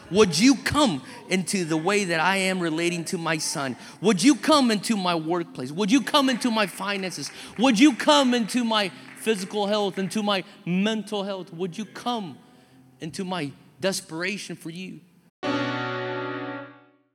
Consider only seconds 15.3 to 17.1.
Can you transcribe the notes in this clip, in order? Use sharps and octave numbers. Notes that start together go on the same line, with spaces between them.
B2 C#4 D4 F#4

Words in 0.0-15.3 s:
Would you come into the way that I am relating to my son? Would you come into my workplace? Would you come into my finances? Would you come into my physical health, into my mental health? Would you come into my desperation for you?